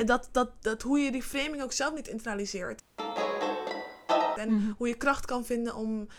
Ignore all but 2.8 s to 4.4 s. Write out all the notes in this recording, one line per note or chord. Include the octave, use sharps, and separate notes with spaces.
A#3 A4
F#3 G#3 G#4 B4 C#5
F#4 A4 C5
D4 B5
G4 A4 B4 D#5 E5
A#5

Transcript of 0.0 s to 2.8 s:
En dat, dat, dat hoe je die framing ook zelf niet internaliseert.